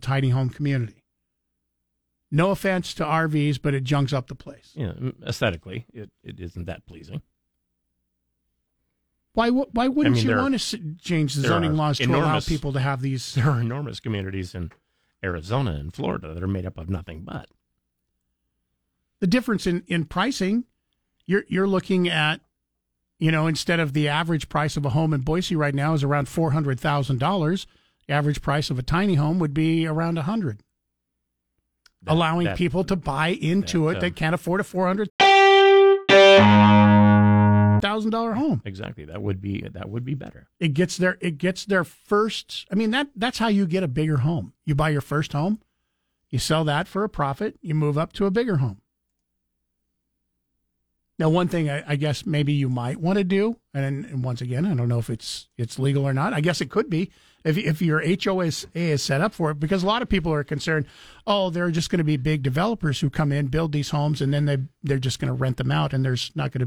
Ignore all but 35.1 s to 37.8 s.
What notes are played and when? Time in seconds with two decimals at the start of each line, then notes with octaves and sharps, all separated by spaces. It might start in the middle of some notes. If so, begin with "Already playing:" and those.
35.21 G4 G5
36.10 G4 D5
36.37 G#2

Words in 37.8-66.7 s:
thousand dollar home. Exactly. That would be that would be better. It gets their it gets their first. I mean that that's how you get a bigger home. You buy your first home, you sell that for a profit, you move up to a bigger home. Now, one thing I, I guess maybe you might want to do, and, and once again, I don't know if it's it's legal or not. I guess it could be if if your HOA is, set up for it, because a lot of people are concerned. Oh, there are just going to be big developers who come in, build these homes, and then they they're just going to rent them out, and there's not going to